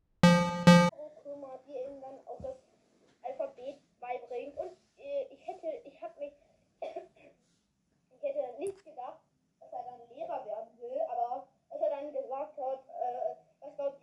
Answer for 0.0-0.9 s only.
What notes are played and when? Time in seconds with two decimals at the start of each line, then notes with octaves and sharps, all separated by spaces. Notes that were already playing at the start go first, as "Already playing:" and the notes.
0.23 F3
0.68 F3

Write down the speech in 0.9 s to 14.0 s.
kümmert, die ihm dann auch das Alphabet beibringt. Und äh, ich hätte, ich habe mich, ich hätte nicht gedacht, dass er dann Lehrer werden will, aber dass er dann gesagt hat, äh, was glaubt